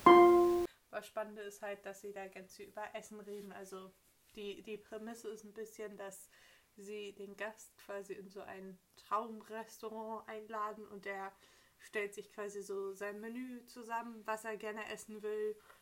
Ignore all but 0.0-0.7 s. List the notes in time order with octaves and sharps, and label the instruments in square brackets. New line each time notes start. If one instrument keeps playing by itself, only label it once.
[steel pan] F4 C6